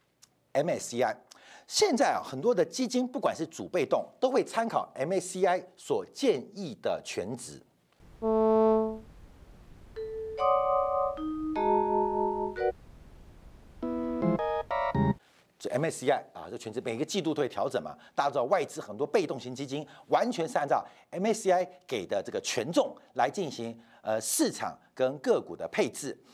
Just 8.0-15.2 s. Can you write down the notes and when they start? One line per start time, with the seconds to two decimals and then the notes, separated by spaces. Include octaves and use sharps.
8.23 A3
9.96 A4
10.38 C#5 D5 F#5 C6 D6 D#6
11.17 D#4
11.56 G#3 F#4 G#4 D#5 A5 A#5
12.56 F#4 A#4 B4 D5 F#5
13.83 B3 E4
14.22 E3 F3 G#3 E4 C5
14.39 A#4 D#5 G#5
14.71 C#5 D5 E5 F5 A#5 B5
14.95 E2 C#3 G3 G#3 A#5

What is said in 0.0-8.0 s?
MSCI。现在啊，很多的基金不管是主被动，都会参考 MSCI 所建议的全值。